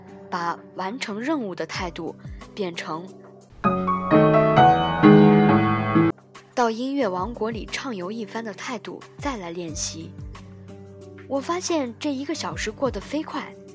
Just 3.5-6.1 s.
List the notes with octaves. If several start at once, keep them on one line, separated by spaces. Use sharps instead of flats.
F#2 D#6
C#6
D#3 A3 D#5
E5
E2 F#5
D#3 G#3
A2
E3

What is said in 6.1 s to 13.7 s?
到音乐王国里畅游一番的态度，再来练习，我发现这一个小时过得飞快，